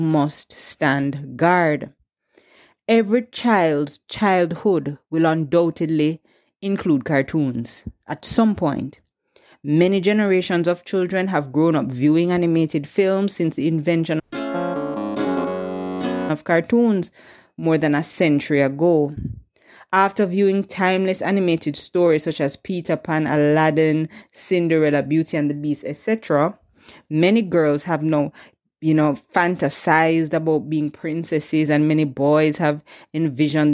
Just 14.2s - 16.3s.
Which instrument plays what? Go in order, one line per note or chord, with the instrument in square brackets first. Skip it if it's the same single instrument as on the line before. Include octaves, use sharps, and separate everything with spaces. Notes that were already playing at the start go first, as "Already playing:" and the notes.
[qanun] A3 C#4 F4
[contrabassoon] F3
D3
G#2
[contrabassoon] G#2 [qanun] G#3 C#4 F#4
[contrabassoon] F#2
F2
F#2
[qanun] F#3 B3 F#4